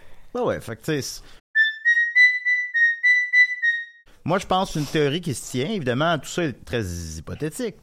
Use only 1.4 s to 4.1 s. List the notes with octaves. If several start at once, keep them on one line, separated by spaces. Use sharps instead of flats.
A6
A#6
B6
B6
A#6
B6
B6
A#6